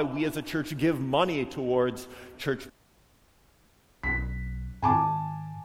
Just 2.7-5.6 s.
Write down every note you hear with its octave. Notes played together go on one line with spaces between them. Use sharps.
B1 C#4 B6
G#2 D#3 G#5 A5 D6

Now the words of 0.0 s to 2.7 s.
we as a church give money towards church